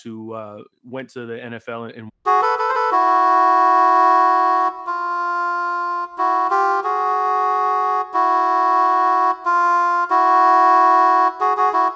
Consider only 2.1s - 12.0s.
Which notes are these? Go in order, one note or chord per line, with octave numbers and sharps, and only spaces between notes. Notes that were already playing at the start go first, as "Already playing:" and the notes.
F#4 G#4
A4 B4
A4 B4
C5
A4 B4
E4 F#4
F4
E4 F#4
F4 G4
F#4 G#4
E4 F#4
F4
E4 F#4
F#4 G#4
F#4 G#4
E4 F#4